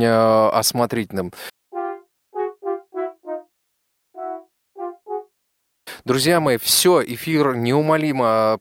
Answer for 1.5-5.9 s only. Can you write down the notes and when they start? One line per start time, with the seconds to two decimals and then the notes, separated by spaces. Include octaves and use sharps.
1.73 F4 G4
2.34 F#4 G#4
2.64 F4 G4
2.95 E4 F#4
3.25 D#4 F4
4.16 E4 F#4
4.77 F4 G4
5.07 F#4 G#4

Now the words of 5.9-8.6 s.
Друзья мои, все, эфир неумолимо